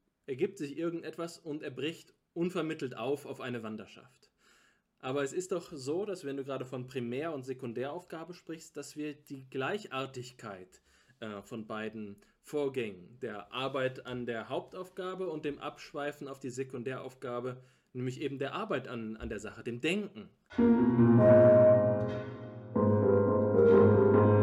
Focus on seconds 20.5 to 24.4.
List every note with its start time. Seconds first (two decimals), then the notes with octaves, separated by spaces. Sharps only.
20.58 A#3
20.78 B2
20.98 A#2
21.17 G#2 D#5
22.75 G#2 B4
23.02 G2
23.28 G#2
23.54 G2 A#4
23.69 G2
23.73 G#2
23.94 G2
24.14 G#2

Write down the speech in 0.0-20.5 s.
ergibt sich irgendetwas und er bricht unvermittelt auf auf eine Wanderschaft. Aber es ist doch so, dass wenn du gerade von Primär- und Sekundäraufgabe sprichst, dass wir die Gleichartigkeit äh, von beiden Vorgängen, der Arbeit an der Hauptaufgabe und dem Abschweifen auf die Sekundäraufgabe, nämlich eben der Arbeit an, an der Sache, dem Denken,